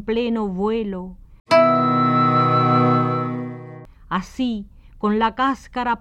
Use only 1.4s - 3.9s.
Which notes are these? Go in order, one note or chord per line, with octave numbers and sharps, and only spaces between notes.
B2 D#3 B3 E4 E6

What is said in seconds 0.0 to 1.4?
pleno vuelo,